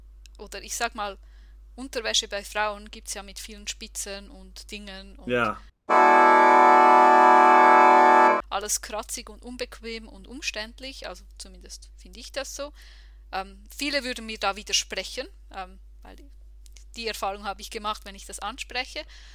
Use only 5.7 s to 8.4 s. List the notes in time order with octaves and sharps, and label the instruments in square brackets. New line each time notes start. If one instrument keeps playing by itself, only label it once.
[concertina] G#3 B3 E4 F#4 A4 D5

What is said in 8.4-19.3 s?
alles kratzig und unbequem und umständlich. Also zumindest finde ich das so. Ähm, viele würden mir da widersprechen, ähm, weil die, die Erfahrung habe ich gemacht, wenn ich das anspreche.